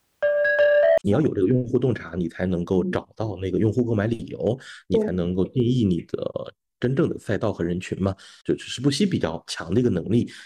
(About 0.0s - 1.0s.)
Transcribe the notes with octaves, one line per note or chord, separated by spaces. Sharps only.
D5
G#6
D5
E5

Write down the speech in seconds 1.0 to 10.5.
你要有这个用户洞察，你才能够找到那个用户购买理由，你才能够定义你的。真正的赛道和人群嘛，就是不惜比较强的一个能力。